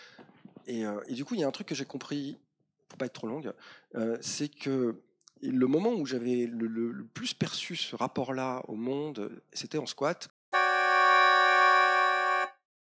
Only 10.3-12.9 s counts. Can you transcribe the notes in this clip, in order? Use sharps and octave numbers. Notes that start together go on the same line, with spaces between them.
F#4 C#5 D5 G5